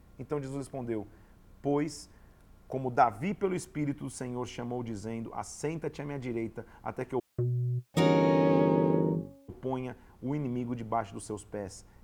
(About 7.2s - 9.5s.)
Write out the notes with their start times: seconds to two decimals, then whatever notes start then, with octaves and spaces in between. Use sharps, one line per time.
7.38 B2
7.97 G1 E3 C#4 D#4 F#4 A#4